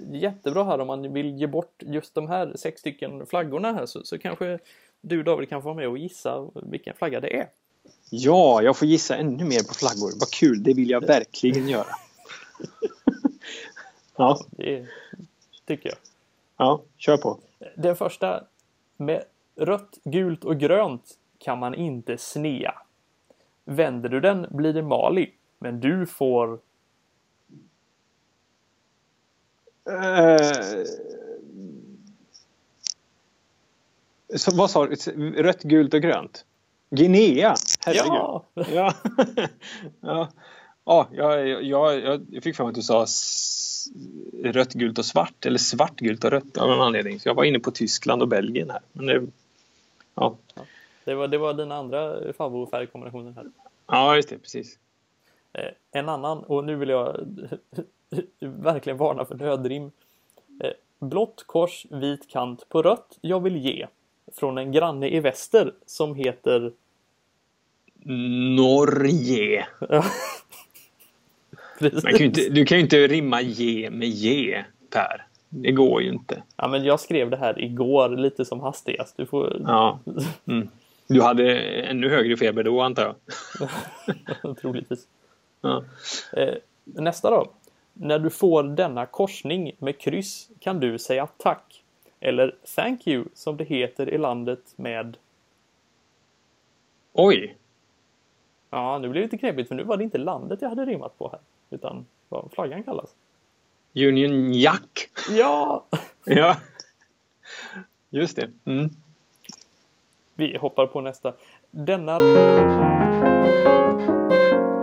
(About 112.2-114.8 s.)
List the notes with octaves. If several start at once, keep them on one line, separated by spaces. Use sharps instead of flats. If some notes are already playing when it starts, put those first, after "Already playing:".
Already playing: C#3 A#4
F#3 C#4 G#4
F2
D#3 A#3
G#3
C4 F4 C5
F#3 C5
C#4 G#4 C#5
G#3
D#4 F#4 C#5
F#3 C5
A#3 C#4